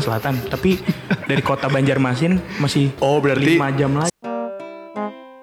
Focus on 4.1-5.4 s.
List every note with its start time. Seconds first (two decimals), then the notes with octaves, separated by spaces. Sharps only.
4.24 G3 A#3
4.59 E4
4.96 G#3 C4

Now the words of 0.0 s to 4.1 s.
Selatan. Tapi dari kota Banjarmasin masih Oh, berarti 5 jam lagi.